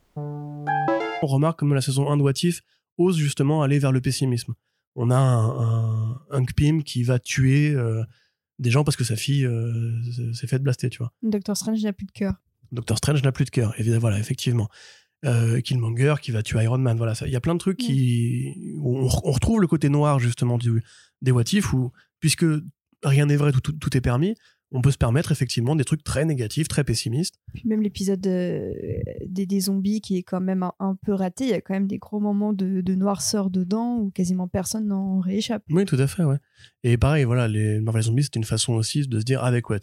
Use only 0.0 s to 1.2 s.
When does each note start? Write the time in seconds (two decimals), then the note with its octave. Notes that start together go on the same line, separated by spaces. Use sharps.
0.16 D3
0.67 G5 G#5
0.88 E4 C#5
1.00 A4 F5